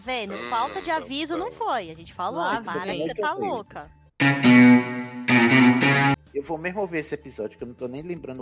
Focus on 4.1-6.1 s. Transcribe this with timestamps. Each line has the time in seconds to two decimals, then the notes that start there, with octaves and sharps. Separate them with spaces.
4.22 C#3
4.45 B2
5.29 B2
5.37 A#2
5.51 C3
5.60 B2
5.83 C#3